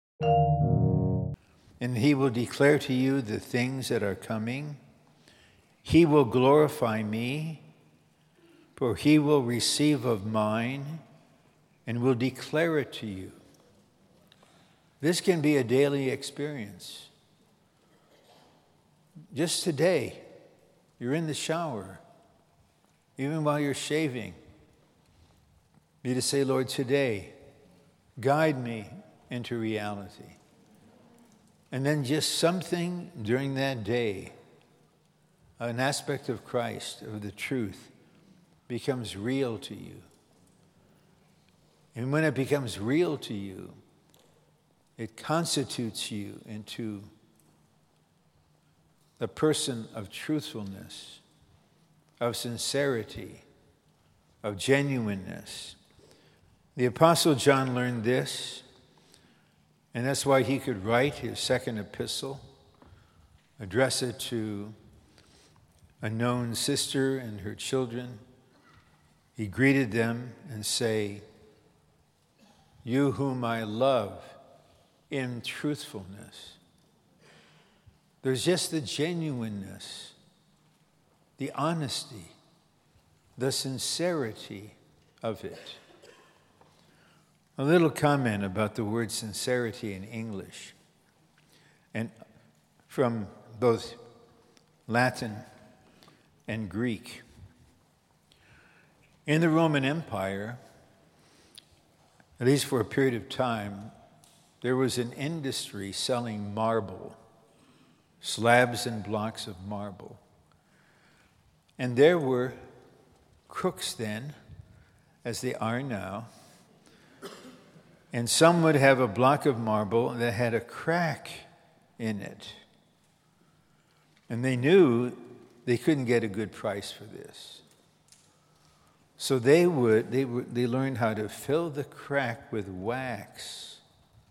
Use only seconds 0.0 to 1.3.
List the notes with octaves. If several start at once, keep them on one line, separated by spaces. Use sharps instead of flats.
E2 D3 D#3 A#4 F5
F#2 A#2